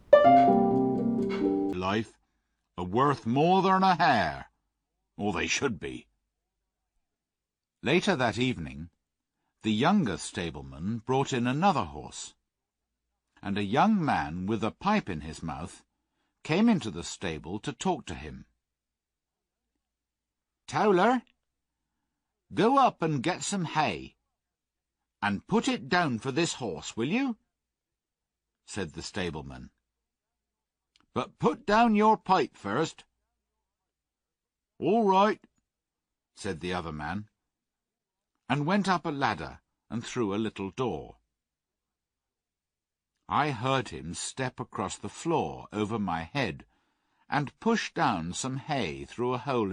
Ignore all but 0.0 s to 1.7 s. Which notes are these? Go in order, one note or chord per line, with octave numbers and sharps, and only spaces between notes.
D5
C3 F5
G3 A#3
C3
G3 A#3
G3
D4 G4 A#4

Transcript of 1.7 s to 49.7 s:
life are worth more than a hare, or they should be. Later that evening, the younger stableman brought in another horse, and a young man with a pipe in his mouth came into the stable to talk to him. Towler, go up and get some hay, and put it down for this horse, will you? said the stableman. But put down your pipe first. All right, said the other man, and went up a ladder and through a little door. I heard him step across the floor over my head and push down some hay through a hole